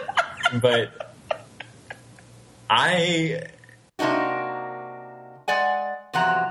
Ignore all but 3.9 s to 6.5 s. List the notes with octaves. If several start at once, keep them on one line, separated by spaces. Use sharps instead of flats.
C3 A#3 D4 D#4 F#4
G#3 D5 F#5 G#5
E2 C3 F3 F#3 F#5 A#5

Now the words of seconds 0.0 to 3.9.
but I